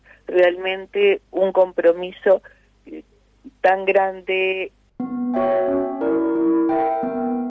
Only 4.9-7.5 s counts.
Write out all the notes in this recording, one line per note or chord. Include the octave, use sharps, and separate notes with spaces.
B3
F#4 C#5 E5 G5
C#4
E4 A#4 D5
E4
A#4 E5 G5
B3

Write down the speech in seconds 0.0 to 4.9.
realmente un compromiso eh, tan grande